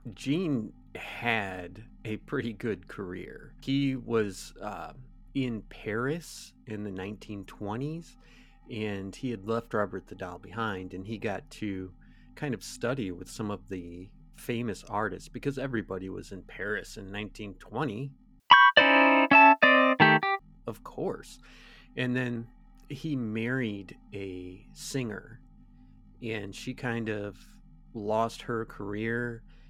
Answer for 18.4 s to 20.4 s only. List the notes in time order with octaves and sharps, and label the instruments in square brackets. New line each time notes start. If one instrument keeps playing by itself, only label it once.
[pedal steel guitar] B5 C#6 G6
C#4 D#4 E4 C5 D5
C#4 E5 A5
C4 D5 D#5
D#3 A3 G4
G4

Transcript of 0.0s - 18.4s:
Gene had a pretty good career. He was uh, in Paris in the 1920s, and he had left Robert the Doll behind, and he got to kind of study with some of the famous artists because everybody was in Paris in 1920,